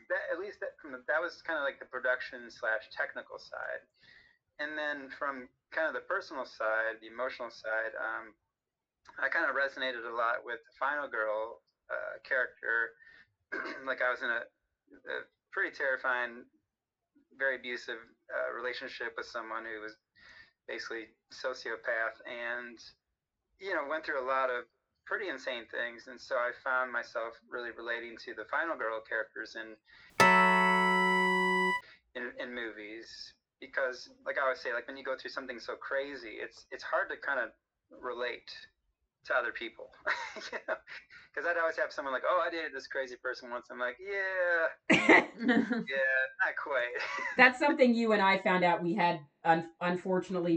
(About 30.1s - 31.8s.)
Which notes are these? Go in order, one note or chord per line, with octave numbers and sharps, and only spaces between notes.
F#3 A4 E5 B5